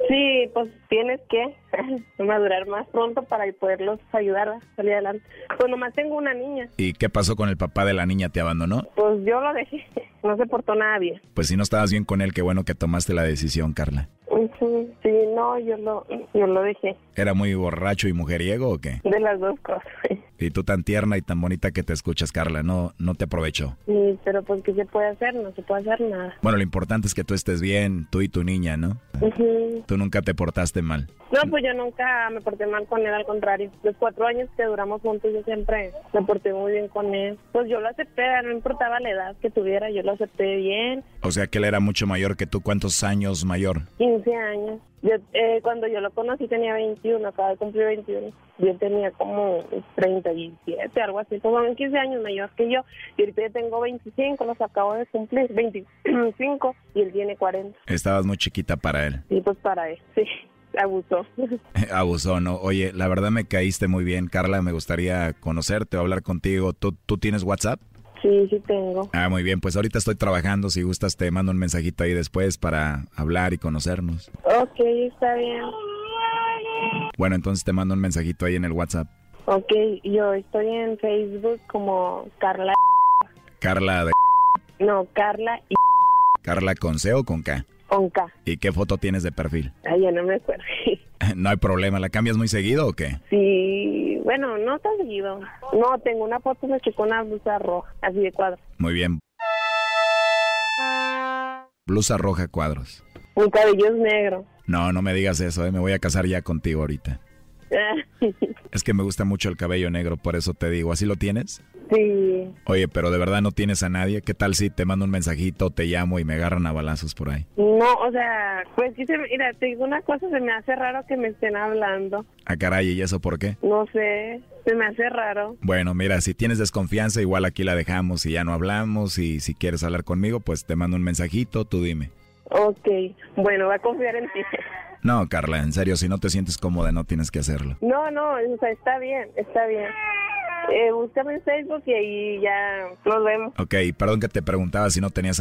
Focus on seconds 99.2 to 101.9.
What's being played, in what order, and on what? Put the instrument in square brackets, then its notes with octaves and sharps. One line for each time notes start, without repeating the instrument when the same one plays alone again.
[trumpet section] E5 [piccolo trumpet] A5
[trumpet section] C4